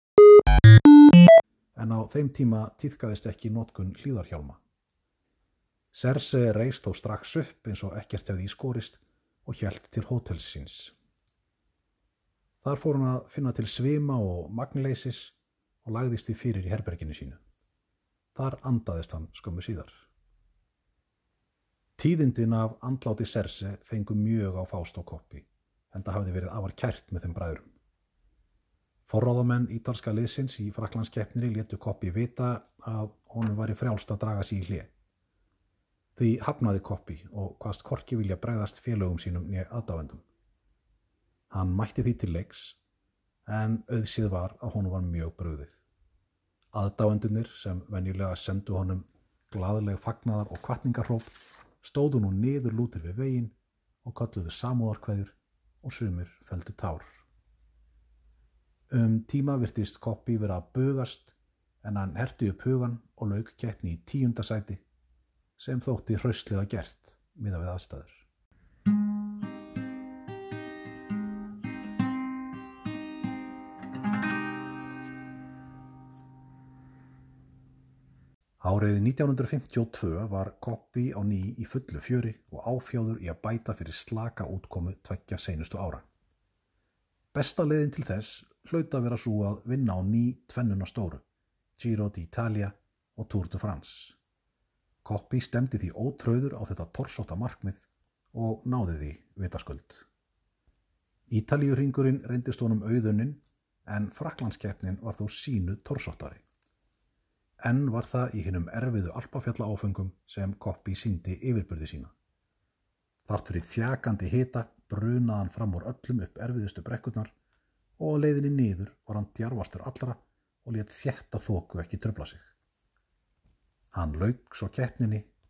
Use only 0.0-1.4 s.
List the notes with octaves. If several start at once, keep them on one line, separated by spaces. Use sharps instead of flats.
G#4
G1
A2
D4
F3
E5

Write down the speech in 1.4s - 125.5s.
en á þeim tíma týðkaðist ekki nótkun hlýðarhjálma. Serse reist þó strax upp eins og ekkert hefði í skorist og hjælt til hótelsins. Þar fór hann að finna til svima og magnleisis og lagðist því fyrir í herberginu sínu. Þar andaðist hann skömmu síðar. Tíðindin af andláti Serse fengu mjög á fást og koppi en það hafði verið afar kært með þeim bræðurum. Forráðamenn ítalska liðsins í fraklandskeppniri letu koppi vita að honum var í frjálst að draga sér í hlið. Því hafnaði Koppi og hvaðst Korki vilja bregðast félögum sínum nýja aðdáendum. Hann mætti því til leiks en auðsið var að honum var mjög bröðið. Aðdáendunir sem venjulega sendu honum gladleg fagnadar og kvartningarhróp stóðu nú niður lútir við veginn og kalluðu samúðarkveður og sumir feldu tár. Um tíma virtist Koppi vera að bögast en hann herti upp hugan og lauk keppni í tíundasæti sem þótti hraustlega gert miða við aðstæður. Árið 1952 var Koppi á ný í fullu fjöri og áfjáður í að bæta fyrir slaka útkomu tveggja seinustu ára. Besta leiðin til þess hlaut að vera svo að vinna á ný tvennuna stóru, Giro d'Italia og Tour de France. Koppi stemdi því ótröður á þetta torsóta markmið og náði því vitaskuld. Ítalíuringurinn reyndist honum auðuninn en fraklandskeppnin var þó sínu torsóttari. Enn var það í hinnum erfiðu alpafjalla áfengum sem Koppi síndi yfirbyrði sína. Þrátt fyrir þjakandi hita brunaðan fram úr öllum upp erfiðustu brekkurnar og á leiðinni niður var hann djarvastur allra og létt þjætta þóku ekki tröfla sig. Hann lauk svo keppninni